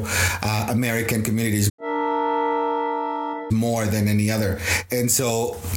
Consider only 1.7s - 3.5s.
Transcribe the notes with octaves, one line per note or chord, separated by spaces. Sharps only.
D4 A#4 E5